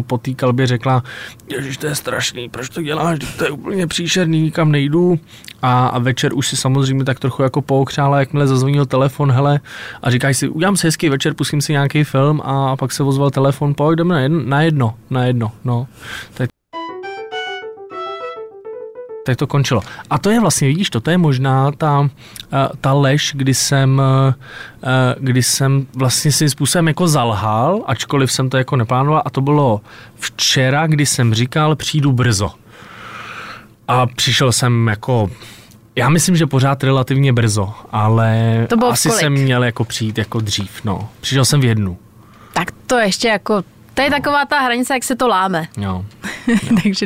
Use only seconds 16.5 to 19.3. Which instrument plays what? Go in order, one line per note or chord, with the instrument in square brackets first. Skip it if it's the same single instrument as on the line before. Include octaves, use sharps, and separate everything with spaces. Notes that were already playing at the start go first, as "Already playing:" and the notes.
[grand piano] E4 [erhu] B5
[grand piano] F#4
[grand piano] G4 [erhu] G5
[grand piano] A4
[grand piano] A4 [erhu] F#5
[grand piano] G4
A4
G4
[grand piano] F#4 [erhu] E5
[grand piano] G4
B4
A4
G4
A4
B4
A4
B4
A4